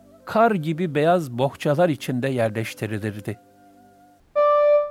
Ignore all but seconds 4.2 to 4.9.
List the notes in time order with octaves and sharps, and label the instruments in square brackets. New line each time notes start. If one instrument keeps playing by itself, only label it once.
[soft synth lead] D5